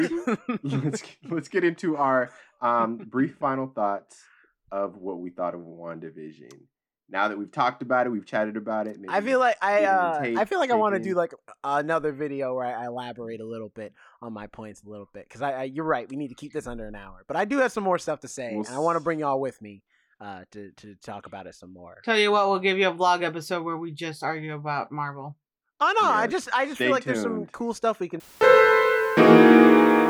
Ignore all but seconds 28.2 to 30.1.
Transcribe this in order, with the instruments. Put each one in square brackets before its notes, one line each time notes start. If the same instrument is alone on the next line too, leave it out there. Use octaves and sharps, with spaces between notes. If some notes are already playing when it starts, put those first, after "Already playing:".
[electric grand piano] A4 B4 C5
E3 A#3 D#4 F#4 G#4